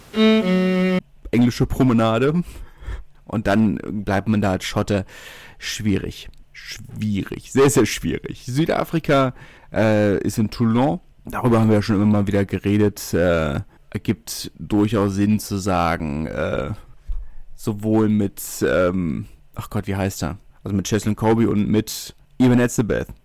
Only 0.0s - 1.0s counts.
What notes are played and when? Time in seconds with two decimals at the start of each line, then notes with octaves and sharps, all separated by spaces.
0.15 A3
0.45 F#3